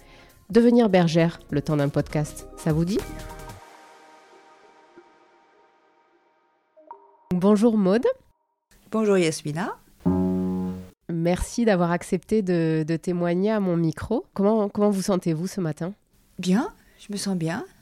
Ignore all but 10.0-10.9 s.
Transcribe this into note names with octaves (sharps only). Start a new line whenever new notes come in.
F#2